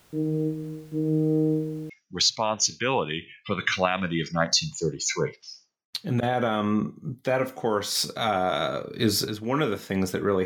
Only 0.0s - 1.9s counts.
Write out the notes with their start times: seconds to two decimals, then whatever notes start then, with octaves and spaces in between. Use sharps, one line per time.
0.12 D#3
0.92 D#3